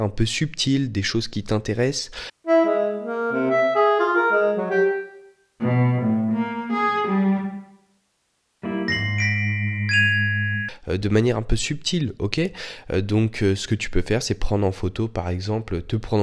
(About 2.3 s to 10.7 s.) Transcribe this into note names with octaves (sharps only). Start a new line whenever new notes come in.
E4
G#3
A#3
C3
E5
G#4
F4
A#4
G#3
F#3
G4
B2
A2
A#3
G#4
G3
G3 A#3 E4
E2 G#2 A#6 C7 F#7
A#6 B6 D7
G#6 D#7 F7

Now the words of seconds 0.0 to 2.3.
un peu subtile, des choses qui t'intéressent,